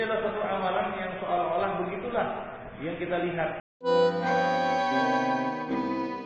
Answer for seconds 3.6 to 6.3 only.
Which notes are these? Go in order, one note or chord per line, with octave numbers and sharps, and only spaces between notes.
G2 F3 C4 B4
B3 C#5 G5
C3 D#3
C2 B3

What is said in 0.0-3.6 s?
adalah satu amalan yang seolah-olah begitulah yang kita lihat